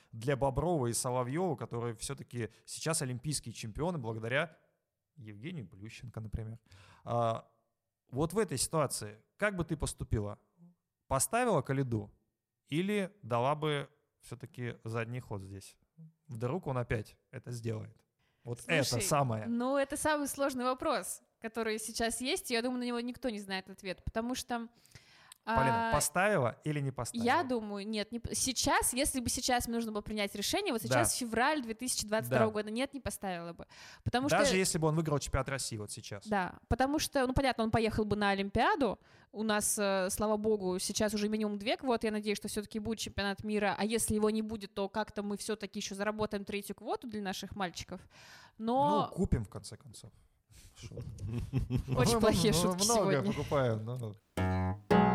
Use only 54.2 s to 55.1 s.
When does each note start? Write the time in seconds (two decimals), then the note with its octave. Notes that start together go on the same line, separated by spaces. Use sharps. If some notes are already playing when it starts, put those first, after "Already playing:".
54.37 F#2
54.91 B1 G#3 G#4